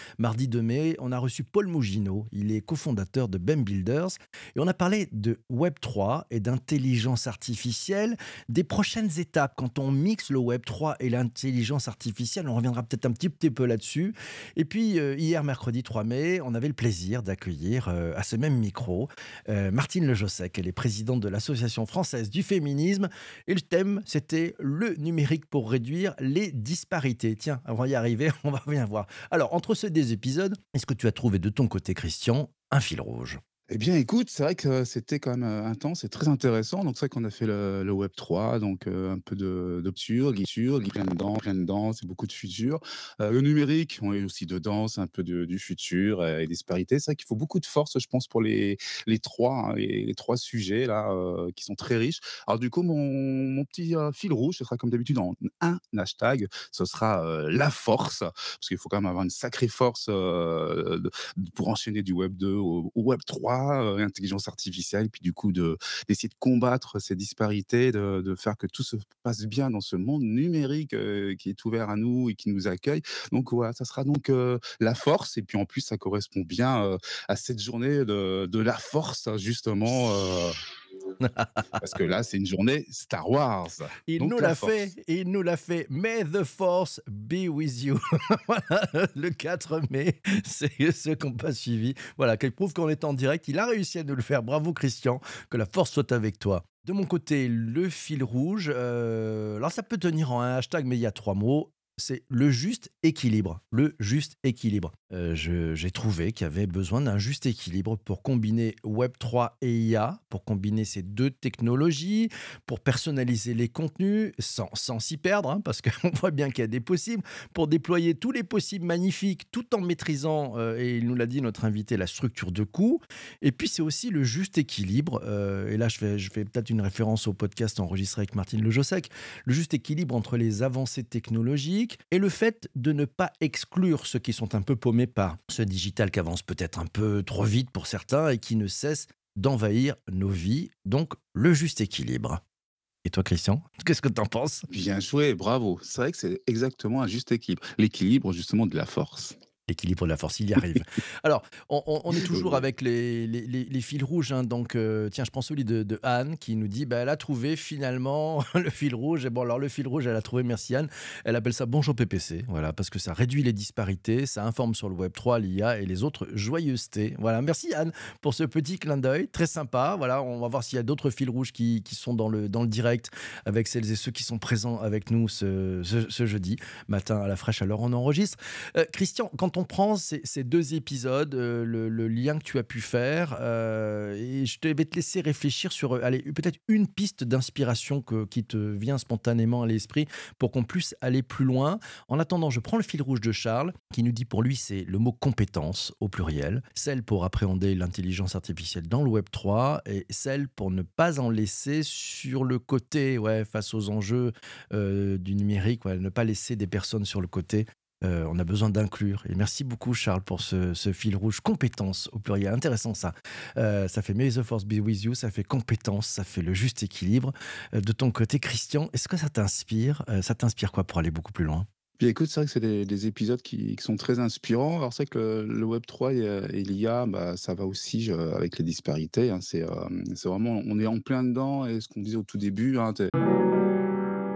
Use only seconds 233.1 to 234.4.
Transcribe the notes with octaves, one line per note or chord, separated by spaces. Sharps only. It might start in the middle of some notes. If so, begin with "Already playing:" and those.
E3
G3
F#3
F#3
G3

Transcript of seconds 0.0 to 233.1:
mardi 2 mai, on a reçu Paul Mougino. Il est cofondateur de BEM Builders. Et on a parlé de Web3 et d'intelligence artificielle, des prochaines étapes quand on mixe le Web3 et l'intelligence artificielle. On reviendra peut-être un petit, peu là-dessus. Et puis, euh, hier, mercredi 3 mai, on avait le plaisir d'accueillir à ce même micro Martine Lejossec. Elle est présidente de l'Association française du féminisme. Et le thème, c'était le numérique pour réduire les disparités Tiens, on va y arriver, on va bien voir. Alors, entre ces deux épisodes, est-ce que tu as trouvé de ton côté, Christian, un fil rouge? Eh bien, écoute, c'est vrai que c'était quand même euh, intense et très intéressant. Donc, c'est vrai qu'on a fait le, Web 3, donc euh, un peu de d'obscur, guissure, plein dedans, plein c'est beaucoup de futur. Euh, le numérique, on est aussi dedans, c'est un peu du futur et, des. C'est vrai qu'il faut beaucoup de force, je pense, pour les les trois hein, les, trois sujets là qui sont très riches. Alors, du coup, mon, mon petit fil rouge, ce sera comme d'habitude en un hashtag. Ce sera la force, parce qu'il faut quand même avoir une sacrée force pour enchaîner du Web 2 au Web 3 euh, intelligence artificielle, puis du coup de d'essayer de combattre ces disparités, de, faire que tout se passe bien dans ce monde numérique euh, qui est ouvert à nous et qui nous accueille. Donc voilà, ça sera donc euh, la force, et puis en plus ça correspond bien à cette journée de, de la force justement. Parce que là, c'est une journée Star Wars. Il nous l'a fait, il nous l'a fait. May the Force be with you. voilà, le 4 mai, c'est ce qu'on pas suivi. Voilà, qui prouve qu'on est en direct. Il a réussi à nous le faire. Bravo Christian, que la force soit avec toi. De mon côté, le fil rouge. Euh, alors ça peut tenir en un hashtag, mais il y a trois mots c'est le juste équilibre. Le juste équilibre. Euh, j'ai trouvé qu'il y avait besoin d'un juste équilibre pour combiner Web3 et IA, pour combiner ces deux technologies, pour personnaliser les contenus sans s'y perdre, hein, parce qu'on voit bien qu'il y a des possibles, pour déployer tous les possibles magnifiques tout en maîtrisant, euh, et il nous l'a dit notre invité, la structure de coût. Et puis c'est aussi le juste équilibre, euh, et là je fais, je peut-être une référence au podcast enregistré avec Martine Lejossec, le juste équilibre entre les avancées technologiques et le fait de ne pas exclure ceux qui sont un peu paumés par ce digital qui avance peut-être un peu trop vite pour certains et qui ne cesse d'envahir nos vies. Donc le juste équilibre. Et toi, Christian, qu'est-ce que tu en penses? Bien joué, bravo. C'est vrai que c'est exactement un juste équilibre. L'équilibre, justement, de la force l'équilibre de la force, il y arrive. Alors, on, est toujours avec les, les, fils rouges. Hein. donc, euh, tiens, je prends celui de, de, Anne qui nous dit bah, elle a trouvé finalement le fil rouge. Et bon, alors, le fil rouge, elle a trouvé, merci Anne. Elle appelle ça Bonjour PPC. Voilà, parce que ça réduit les disparités, ça informe sur le Web 3, l'IA et les autres joyeusetés. Voilà, merci Anne pour ce petit clin d'œil. Très sympa. Voilà, on va voir s'il y a d'autres fils rouges qui, qui, sont dans le, dans le direct avec celles et ceux qui sont présents avec nous ce, ce, jeudi matin à la fraîche. Alors, on enregistre. Euh, Christian, quand on prend ces, deux épisodes, euh, le, lien que tu as pu faire, euh, et je vais te laisser réfléchir sur euh, allez, peut-être une piste d'inspiration qui te vient spontanément à l'esprit pour qu'on puisse aller plus loin. En attendant, je prends le fil rouge de Charles qui nous dit pour lui c'est le mot compétence au pluriel, celle pour appréhender l'intelligence artificielle dans le Web 3 et celle pour ne pas en laisser sur le côté ouais, face aux enjeux du numérique, ne pas laisser des personnes sur le côté on a besoin d'inclure. Et merci beaucoup, Charles, pour ce, fil rouge. Compétence au pluriel. Intéressant ça. ça fait May the Force be with you, ça fait compétence, ça fait le juste équilibre. de ton côté, Christian, est-ce que ça t'inspire Ça t'inspire quoi pour aller beaucoup plus loin? Puis écoute, c'est vrai que c'est des, épisodes qui, sont très inspirants. Alors c'est vrai que le, Web 3 et, l'IA, bah, ça va aussi avec les disparités. Hein. C'est vraiment, on est en plein dedans. Et ce qu'on disait au tout début, hein,